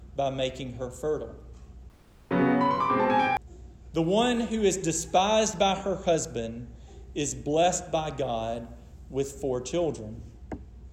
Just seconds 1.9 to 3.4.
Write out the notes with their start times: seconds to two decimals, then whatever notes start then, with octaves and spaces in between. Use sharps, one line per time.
2.31 C#3 F#3 B3
2.61 B5
2.71 C6
2.80 D6
2.90 B2 G#3 C4
3.00 A5
3.10 G#5
3.19 G5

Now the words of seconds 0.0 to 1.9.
by making her fertile.